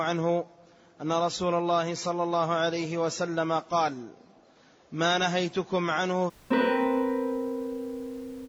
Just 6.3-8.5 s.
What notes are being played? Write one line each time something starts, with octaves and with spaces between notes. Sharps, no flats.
C4 A#4 B4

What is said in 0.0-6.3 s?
عنه أن رسول الله صلى الله عليه وسلم قال ما نهيتكم عنه